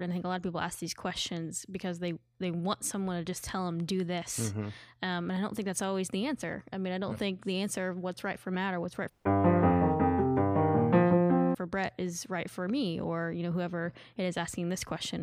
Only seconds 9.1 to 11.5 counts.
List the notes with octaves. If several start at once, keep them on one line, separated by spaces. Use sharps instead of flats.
G2
F3
F2
D#3
F2
C3
G2
D#3
A#2
F3
F3
C4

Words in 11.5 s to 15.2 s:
for Brett is right for me or you know whoever it is asking this question.